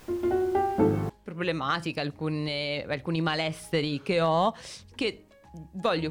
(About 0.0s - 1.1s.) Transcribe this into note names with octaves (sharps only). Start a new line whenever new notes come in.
F4
F4
F#4
G4
G#1 G#2 F3 A4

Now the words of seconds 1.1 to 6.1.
problematiche, alcune- alcuni malesseri che ho che voglio